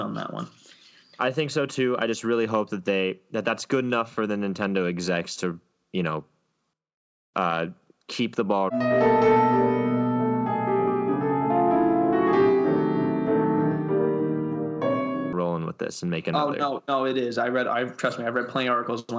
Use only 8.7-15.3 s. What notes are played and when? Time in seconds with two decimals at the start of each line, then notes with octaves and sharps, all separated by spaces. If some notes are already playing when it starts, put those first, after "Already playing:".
Already playing: B2 E5
8.80 D#5
8.90 G3 A#3
9.01 A4
9.22 B2 A4
9.52 G3 A#3
9.84 B2
10.15 F#3 A3
10.46 B2 G#4
10.67 G4
10.77 F#3 A3
10.87 G4
11.08 C#3 G#4
11.21 A4
11.30 G#4
11.39 F#3 A3
11.50 F4
11.71 C#3 E4
11.91 F4
12.02 F#3 A3
12.13 F#4
12.27 G#4
12.33 C3 G4
12.64 D#3 F#3 A3
12.95 C3
13.26 D#3 F#3 A3
13.58 D#3
13.88 G3 A#3
14.19 D#3
14.51 G3 A#3
14.82 C3 C#5
15.13 D#3 F#3